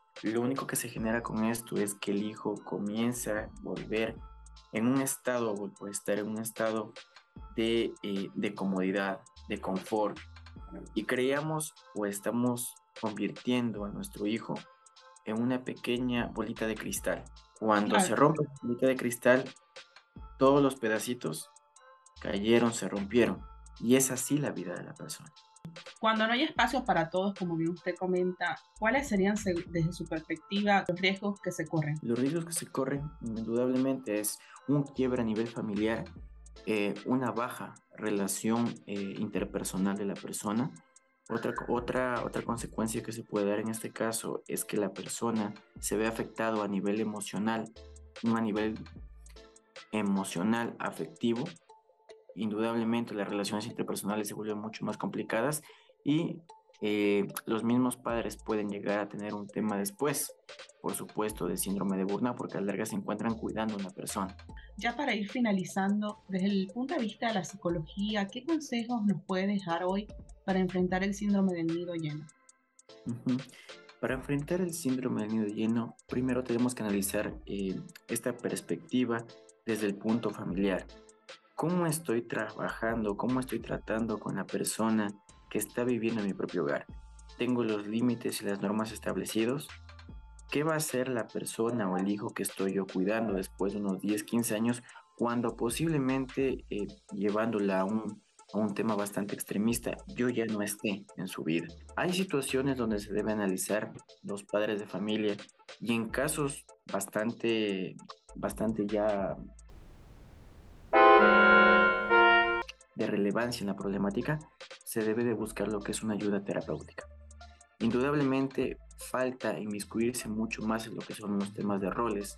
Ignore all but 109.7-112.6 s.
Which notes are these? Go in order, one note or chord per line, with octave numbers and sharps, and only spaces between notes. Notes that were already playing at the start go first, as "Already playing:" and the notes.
C4 E4 F4 G#4 A4 B4
C2 F#3 G#3 A#4 F#5 F6
F4 A#4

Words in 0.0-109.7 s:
lo único que se genera con esto es que el hijo comienza a volver en un estado, o estar en un estado de, eh, de comodidad, de confort, y creamos o estamos convirtiendo a nuestro hijo en una pequeña bolita de cristal. Cuando se rompe la bolita de cristal, todos los pedacitos cayeron, se rompieron. Y es así la vida de la persona. Cuando no hay espacio para todos, como bien usted comenta, ¿cuáles serían desde su perspectiva los riesgos que se corren? Los riesgos que se corren, indudablemente, es un quiebre a nivel familiar, eh, una baja relación eh, interpersonal de la persona, otra, otra, otra consecuencia que se puede dar en este caso es que la persona se ve afectado a nivel emocional, a nivel emocional, afectivo. Indudablemente las relaciones interpersonales se vuelven mucho más complicadas y eh, los mismos padres pueden llegar a tener un tema después, por supuesto, de síndrome de Burnout, porque a larga se encuentran cuidando a una persona. Ya para ir finalizando, desde el punto de vista de la psicología, ¿qué consejos nos puede dejar hoy para enfrentar el síndrome del nido lleno? Para enfrentar el síndrome del nido lleno, primero tenemos que analizar eh, esta perspectiva desde el punto familiar. ¿Cómo estoy trabajando? ¿Cómo estoy tratando con la persona que está viviendo en mi propio hogar. Tengo los límites y las normas establecidos. ¿Qué va a hacer la persona o el hijo que estoy yo cuidando después de unos 10, 15 años cuando posiblemente eh, llevándola a un, a un tema bastante extremista, yo ya no esté en su vida? Hay situaciones donde se debe analizar los padres de familia y en casos bastante, bastante ya